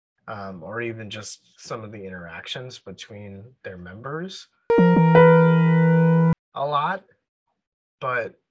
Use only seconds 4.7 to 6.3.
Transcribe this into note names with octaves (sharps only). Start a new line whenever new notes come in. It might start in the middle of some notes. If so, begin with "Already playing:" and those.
Already playing: A#4
F3
E3
B4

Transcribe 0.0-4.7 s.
um, or even just some of the interactions between their members